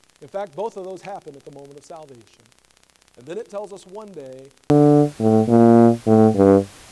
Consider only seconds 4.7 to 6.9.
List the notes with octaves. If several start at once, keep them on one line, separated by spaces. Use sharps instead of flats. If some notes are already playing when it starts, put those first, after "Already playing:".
Already playing: D3
A2
A#2
A2
G2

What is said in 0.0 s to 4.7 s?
In fact, both of those happen at the moment of salvation. And then it tells us one day,